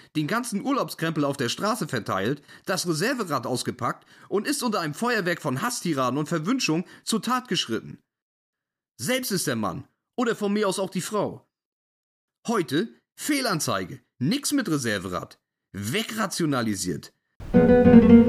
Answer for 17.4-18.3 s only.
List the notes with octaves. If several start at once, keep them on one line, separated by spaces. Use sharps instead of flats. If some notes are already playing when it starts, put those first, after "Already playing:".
A#2 F3 G#3 B3
B3
A#2 F3 G#3 B3
A#3
A3
A#3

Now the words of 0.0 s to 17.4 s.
den ganzen Urlaubskrempel auf der Straße verteilt, das Reserverad ausgepackt und ist unter einem Feuerwerk von Hasstiraden und Verwünschung zur Tat geschritten. Selbst ist der Mann, oder von mir aus auch die Frau. Heute Fehlanzeige, nix mit Reserverad, wegrationalisiert.